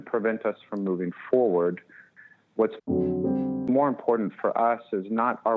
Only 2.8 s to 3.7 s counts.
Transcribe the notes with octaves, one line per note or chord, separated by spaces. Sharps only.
F2 D3 F#3
D3 G3 C4